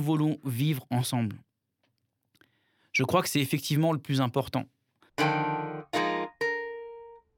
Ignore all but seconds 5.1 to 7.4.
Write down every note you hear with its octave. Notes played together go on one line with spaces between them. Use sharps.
D3 D#3 F3 G5 A5
F3 G#3 A#3 D#4 F4
A#4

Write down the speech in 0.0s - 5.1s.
voulons vivre ensemble? Je crois que c'est effectivement le plus important.